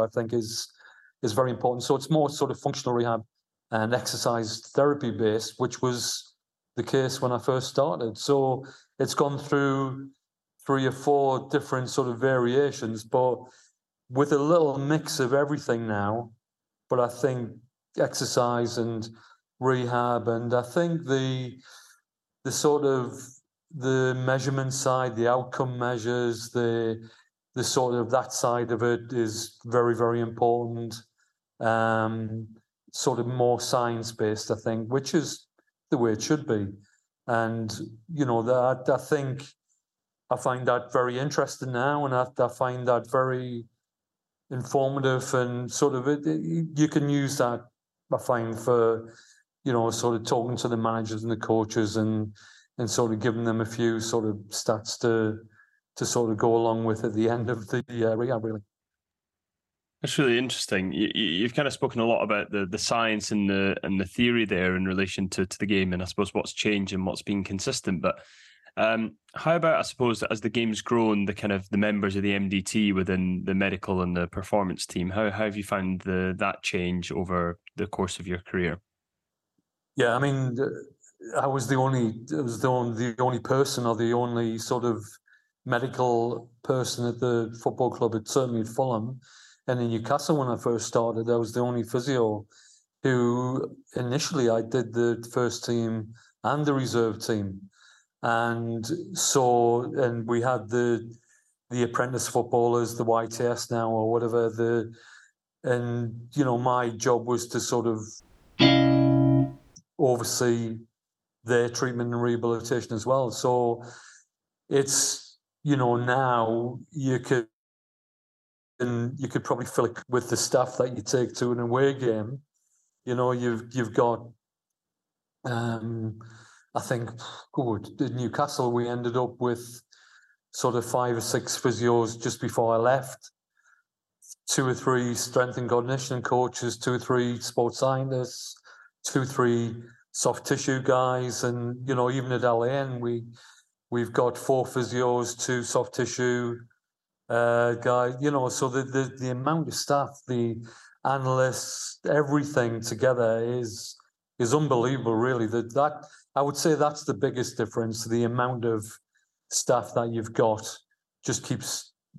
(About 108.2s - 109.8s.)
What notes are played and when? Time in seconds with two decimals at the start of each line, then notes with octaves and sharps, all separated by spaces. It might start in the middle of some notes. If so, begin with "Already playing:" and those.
108.60 C2 C#4 E4 D5 D#5 F5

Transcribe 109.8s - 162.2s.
oversee their treatment and rehabilitation as well. So it's you know now you could and you could probably fill it with the stuff that you take to an away game. You know, you've you've got, um, I think, good in Newcastle we ended up with sort of five or six physios just before I left, two or three strength and conditioning coaches, two or three sports scientists, two or three soft tissue guys, and you know even at Al Ain we we've got four physios, two soft tissue uh. You know, so the, the the amount of staff, the analysts, everything together is is unbelievable. Really, that that I would say that's the biggest difference. The amount of staff that you've got just keeps